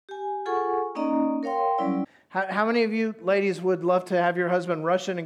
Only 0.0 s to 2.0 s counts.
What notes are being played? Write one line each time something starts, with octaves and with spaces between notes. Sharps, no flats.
G4 G#5
F4 G#4 A4 F#5 G#5 C#6
A#3 C#4 D#4 D5 D#5 A#5
A#4 C#5 F5 G5 C6
F#3 G3 C#4 E4 D5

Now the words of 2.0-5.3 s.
How, how, many of you ladies would love to have your husband rush in and